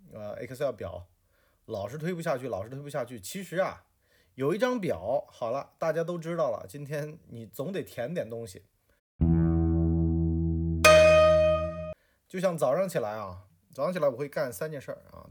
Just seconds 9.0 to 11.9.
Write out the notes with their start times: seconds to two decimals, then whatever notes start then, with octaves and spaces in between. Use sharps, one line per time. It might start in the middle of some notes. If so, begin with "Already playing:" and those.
9.21 E2
10.85 D#5